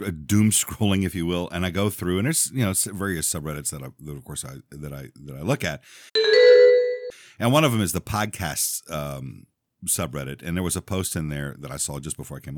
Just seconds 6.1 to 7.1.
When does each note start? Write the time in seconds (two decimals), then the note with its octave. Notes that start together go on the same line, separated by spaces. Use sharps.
6.15 A4
6.24 G#4
6.33 B4